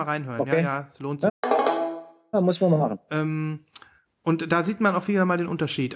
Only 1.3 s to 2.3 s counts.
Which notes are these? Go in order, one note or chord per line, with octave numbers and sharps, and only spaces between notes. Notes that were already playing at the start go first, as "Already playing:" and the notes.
B3
D#3
C#4
E3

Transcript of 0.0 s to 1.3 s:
mal reinhören. Okay. Ja, ja, es lohnt sich.